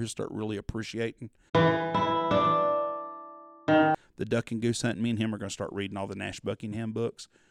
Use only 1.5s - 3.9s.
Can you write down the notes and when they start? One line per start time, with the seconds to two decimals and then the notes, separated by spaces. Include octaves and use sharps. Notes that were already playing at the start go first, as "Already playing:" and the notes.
1.55 E3
1.94 E4
2.31 D4
3.68 D#3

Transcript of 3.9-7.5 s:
the duck and goose hunting. Me and him are going to start reading all the Nash Buckingham books.